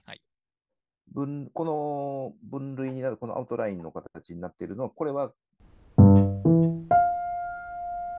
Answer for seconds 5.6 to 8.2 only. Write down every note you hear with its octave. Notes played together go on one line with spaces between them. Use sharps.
G2
E3
F5